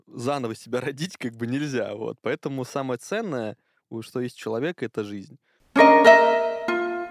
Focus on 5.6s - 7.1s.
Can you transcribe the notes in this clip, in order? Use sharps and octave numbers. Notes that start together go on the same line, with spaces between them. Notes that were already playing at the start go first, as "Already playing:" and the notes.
C#4 D4 A#4 D#5
A#4 D#5 E5
F4